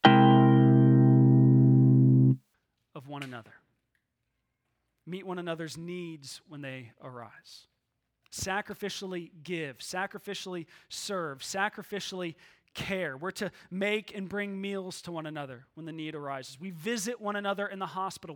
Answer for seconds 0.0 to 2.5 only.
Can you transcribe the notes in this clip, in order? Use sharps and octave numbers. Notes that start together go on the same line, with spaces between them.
C3 G#3 E4 A#4 G5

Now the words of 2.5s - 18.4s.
of one another, meet one another's needs when they arise, sacrificially give, sacrificially serve, sacrificially care. We're to make and bring meals to one another when the need arises. We visit one another in the hospital.